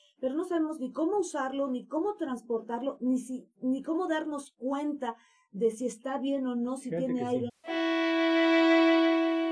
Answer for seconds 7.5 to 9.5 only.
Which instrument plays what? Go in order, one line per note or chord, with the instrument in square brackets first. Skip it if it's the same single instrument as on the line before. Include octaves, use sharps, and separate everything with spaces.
[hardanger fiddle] E4 F#4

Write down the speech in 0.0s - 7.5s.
pero no sabemos ni cómo usarlo, ni cómo transportarlo, ni si, ni cómo darnos cuenta de si está bien o no, si Fíjate tiene aire sí.